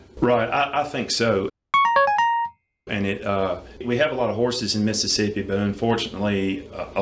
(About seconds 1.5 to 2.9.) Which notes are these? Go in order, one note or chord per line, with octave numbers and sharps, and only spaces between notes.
C#6
A#5
C#5
G#5
A#5